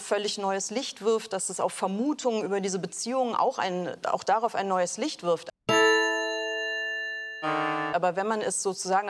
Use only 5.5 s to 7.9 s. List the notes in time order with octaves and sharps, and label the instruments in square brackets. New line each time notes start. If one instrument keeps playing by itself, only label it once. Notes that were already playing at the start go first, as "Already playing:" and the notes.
[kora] E4 [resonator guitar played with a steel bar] A4 [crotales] A6 F7
[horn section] D3 D#3